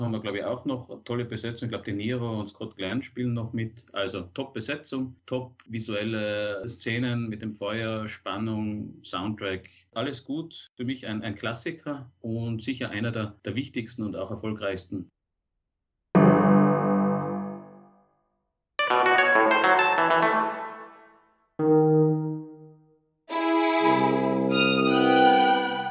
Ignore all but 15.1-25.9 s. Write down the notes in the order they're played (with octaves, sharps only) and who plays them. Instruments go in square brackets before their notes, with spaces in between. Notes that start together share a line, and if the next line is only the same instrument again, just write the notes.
[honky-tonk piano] G1
[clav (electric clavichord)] D5
B2
F#4
C#5
A2
C5
F#3
A5
E3
E3
A3
[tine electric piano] D#3
[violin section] E4 G#4
[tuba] C2
[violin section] D#6 F6
B3 G5 F#6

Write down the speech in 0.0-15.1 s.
haben wir, glaube ich, auch noch tolle Besetzung. Ich glaube, De Niro und Scott Glenn spielen noch mit. Also Top-Besetzung, top visuelle Szenen mit dem Feuer, Spannung, Soundtrack, alles gut. Für mich ein, ein Klassiker und sicher einer der, der wichtigsten und auch erfolgreichsten